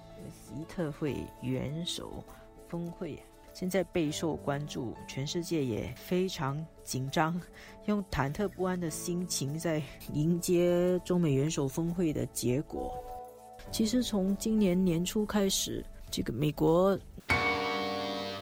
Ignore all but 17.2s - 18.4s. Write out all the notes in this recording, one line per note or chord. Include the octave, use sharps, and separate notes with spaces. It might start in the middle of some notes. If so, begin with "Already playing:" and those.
G2 C#3 A#3 F#4 C#7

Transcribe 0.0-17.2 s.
习特会元首峰会。现在备受关注，全世界也非常紧张，用忐忑不安的心情在迎接中美元首峰会的结果。其实从今年年初开始，这个美国